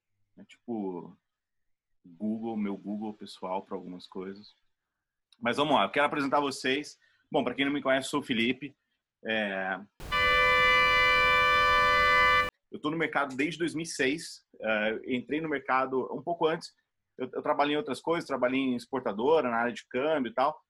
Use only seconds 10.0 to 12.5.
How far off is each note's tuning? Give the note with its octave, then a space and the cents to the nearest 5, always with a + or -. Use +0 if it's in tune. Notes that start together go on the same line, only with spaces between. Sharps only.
B4 +30 D5 +0 B5 +35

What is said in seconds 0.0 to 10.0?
É tipo Google, meu Google pessoal para algumas coisas. Mas vamos lá, eu quero apresentar vocês. Bom, para quem não me conhece, sou o Felipe. É,